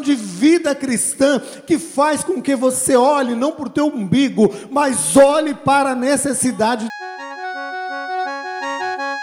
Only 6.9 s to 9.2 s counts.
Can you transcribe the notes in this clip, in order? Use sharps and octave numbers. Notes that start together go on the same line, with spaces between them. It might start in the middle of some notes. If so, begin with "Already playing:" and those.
Already playing: G#5
F#4
C#4 A#5
G#5
F#4
F#5
C#4
F#4
C#4
F#4
F#5
C#4 G#5
F#4
C#4 A#5
F#4 G#5
C#4 G#5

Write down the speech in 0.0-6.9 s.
de vida cristã que faz com que você olhe não para o teu umbigo, mas olhe para a necessidade